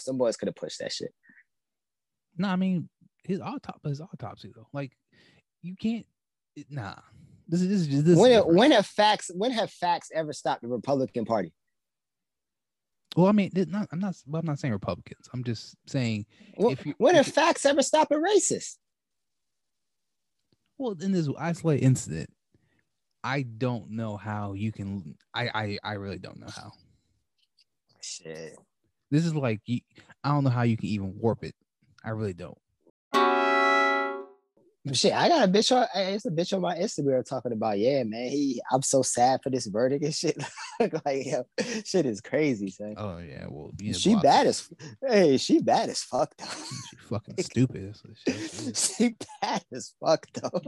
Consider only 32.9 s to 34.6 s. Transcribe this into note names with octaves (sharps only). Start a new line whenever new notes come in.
B3 C#4 F#4 G4 E5